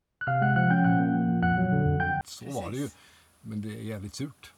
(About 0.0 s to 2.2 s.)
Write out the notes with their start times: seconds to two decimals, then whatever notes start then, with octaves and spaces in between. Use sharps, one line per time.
0.21 F#6
0.27 C3 F5 F6
0.42 G#3 F#5 F#6
0.56 F3 F#5 F#6
0.70 C#4 G5 G6
0.84 A#2 F#5 F#6
0.99 A#3
1.14 F3
1.28 A#2
1.42 F2 F#5 F#6
1.57 F#3
1.72 D3
1.86 F2
2.00 G5 G6